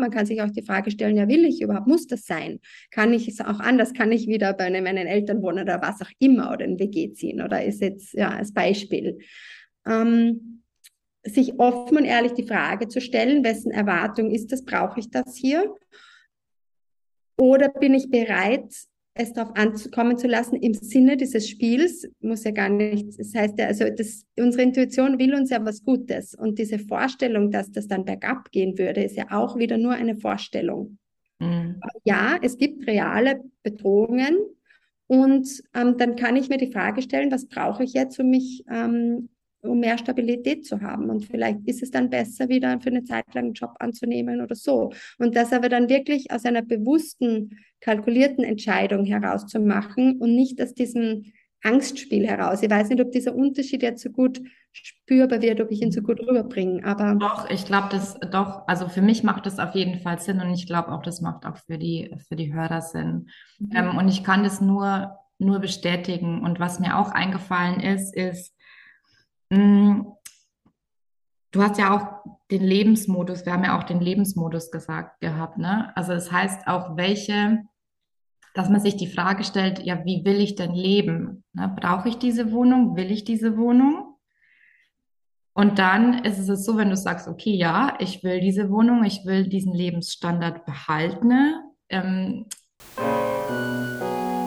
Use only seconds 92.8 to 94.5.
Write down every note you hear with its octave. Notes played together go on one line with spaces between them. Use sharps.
A#2 C#3 G3 C5
B2 F#6
F#3 B3 G#4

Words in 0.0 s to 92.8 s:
Man kann sich auch die Frage stellen, ja, will ich überhaupt? Muss das sein? Kann ich es auch anders? Kann ich wieder bei meinen Eltern wohnen oder was auch immer oder in WG ziehen? Oder ist jetzt, ja, als Beispiel. Ähm, sich offen und ehrlich die Frage zu stellen, wessen Erwartung ist das? Brauche ich das hier? Oder bin ich bereit, es darauf ankommen zu lassen im Sinne dieses Spiels, muss ja gar nicht, das heißt ja, also das, unsere Intuition will uns ja was Gutes und diese Vorstellung, dass das dann bergab gehen würde, ist ja auch wieder nur eine Vorstellung. Mhm. Ja, es gibt reale Bedrohungen und ähm, dann kann ich mir die Frage stellen, was brauche ich jetzt, um mich ähm, um mehr Stabilität zu haben. Und vielleicht ist es dann besser, wieder für eine Zeit lang einen Job anzunehmen oder so. Und das aber dann wirklich aus einer bewussten, kalkulierten Entscheidung herauszumachen und nicht aus diesem Angstspiel heraus. Ich weiß nicht, ob dieser Unterschied jetzt so gut spürbar wird, ob ich ihn so gut rüberbringe, aber. Doch, ich glaube, das doch, also für mich macht das auf jeden Fall Sinn und ich glaube auch, das macht auch für die, für die Hörer Sinn. Mhm. Ähm, und ich kann das nur, nur bestätigen. Und was mir auch eingefallen ist, ist, du hast ja auch den Lebensmodus, wir haben ja auch den Lebensmodus gesagt gehabt, ne? Also das heißt auch, welche, dass man sich die Frage stellt, ja, wie will ich denn leben? Ne? Brauche ich diese Wohnung? Will ich diese Wohnung? Und dann ist es so, wenn du sagst, okay, ja, ich will diese Wohnung, ich will diesen Lebensstandard behalten. Ähm,